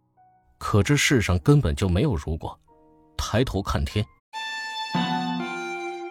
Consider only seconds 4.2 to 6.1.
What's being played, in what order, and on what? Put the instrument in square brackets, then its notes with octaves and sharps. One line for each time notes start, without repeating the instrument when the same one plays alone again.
[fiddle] A5
[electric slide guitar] F3 B3 F#5
[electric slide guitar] F4 [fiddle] G5